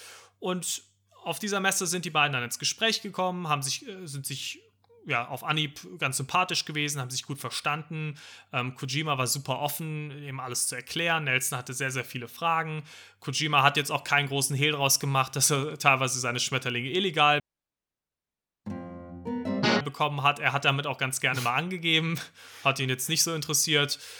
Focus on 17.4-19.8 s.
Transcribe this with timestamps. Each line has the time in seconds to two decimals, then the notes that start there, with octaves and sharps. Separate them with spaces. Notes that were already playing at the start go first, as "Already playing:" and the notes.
18.66 F2 G#2
19.25 B3 A#4
19.45 G3 C4 E5
19.64 F#3 G#3 A#3 F4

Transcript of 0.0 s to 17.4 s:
Und auf dieser Messe sind die beiden dann ins Gespräch gekommen, haben sich, äh, sind sich ja, auf Anhieb ganz sympathisch gewesen, haben sich gut verstanden. Ähm, Kojima war super offen, ihm alles zu erklären. Nelson hatte sehr, sehr viele Fragen. Kojima hat jetzt auch keinen großen Hehl draus gemacht, dass er teilweise seine Schmetterlinge illegal